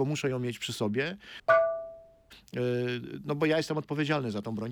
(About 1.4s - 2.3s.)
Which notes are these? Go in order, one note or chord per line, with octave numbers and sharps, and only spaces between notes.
E5 D6 F#6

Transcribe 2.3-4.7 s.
yy, no bo ja jestem odpowiedzialny za tą broń.